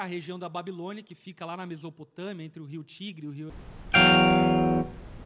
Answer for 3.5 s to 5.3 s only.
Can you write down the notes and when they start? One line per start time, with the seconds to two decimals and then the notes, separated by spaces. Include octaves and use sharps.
3.94 E2 F#3 F5 G5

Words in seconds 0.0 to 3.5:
região da Babilônia, que fica lá na Mesopotâmia, entre o rio Tigre e o rio